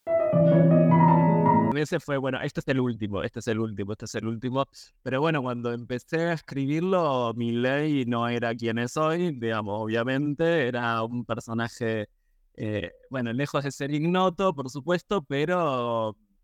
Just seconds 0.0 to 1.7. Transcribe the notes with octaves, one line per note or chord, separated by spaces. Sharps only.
E5
D#5
E3 D5
E3 C#5
B3 D#5
E3 B5
A#5
B3 A5
G#3
A2 A#5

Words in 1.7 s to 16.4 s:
veces fue, bueno, este es el último, este es el último, este es el último. Pero bueno, cuando empecé a escribirlo, mi ley no era quien es hoy, digamos, obviamente, era un personaje, eh, bueno, lejos de ser ignoto, por supuesto, pero